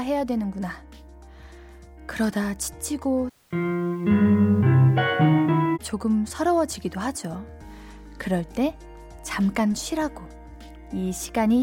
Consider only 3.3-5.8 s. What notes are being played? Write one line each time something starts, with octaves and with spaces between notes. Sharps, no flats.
F3
G2 G#3
C3 E4
A#4 C#5 F#5
D#3 D#4
E4